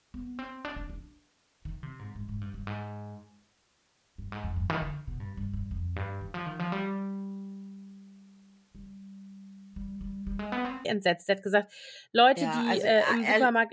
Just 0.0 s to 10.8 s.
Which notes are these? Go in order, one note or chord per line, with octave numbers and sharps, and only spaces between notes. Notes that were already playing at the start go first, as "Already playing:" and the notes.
B3
C4
D4
D4
D4
D#3
C3
G#2
G#2
G#2
G2
G2
G#2
G2
G#2
F2
G2
D#3
D3
B2
G2
G2
G2
F2
G2
D#3
F3
D#3
F3
G3
G3
G3
G3
G3
G#3
B3
C4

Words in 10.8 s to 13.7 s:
entsetzt. Der hat gesagt, Leute, ja, die also, äh, im Supermarkt